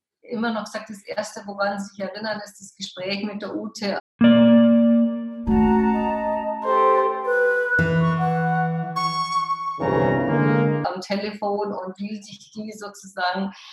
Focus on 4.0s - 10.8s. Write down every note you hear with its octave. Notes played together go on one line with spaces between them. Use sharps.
A#3 D5
A3 C#4 F#4 A5 A#5
D#5
G4 A4 C5
B4
E3
C#6
F#5
C#6
G1 C2 F2 C#3 E3 A#5
D3 G#3 A#3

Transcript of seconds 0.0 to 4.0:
immer noch gesagt, das Erste, woran sie sich erinnern, ist das Gespräch mit der Ute